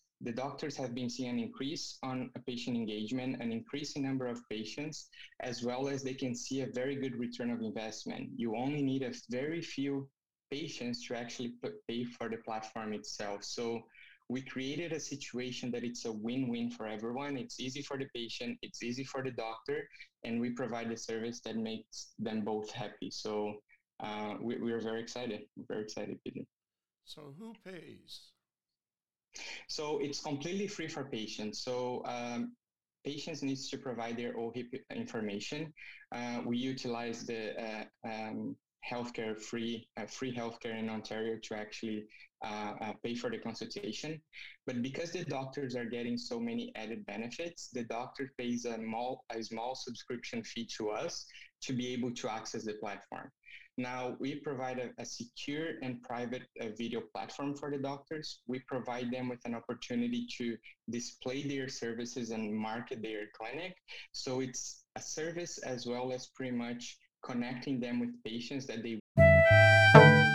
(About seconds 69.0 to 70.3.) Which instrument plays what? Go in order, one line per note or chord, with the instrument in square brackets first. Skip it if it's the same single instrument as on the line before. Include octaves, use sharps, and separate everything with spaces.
[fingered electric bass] F2 D3 G3 [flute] E5
[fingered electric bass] G#2 [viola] G5
[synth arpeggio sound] D3 D#3 A3 [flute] B4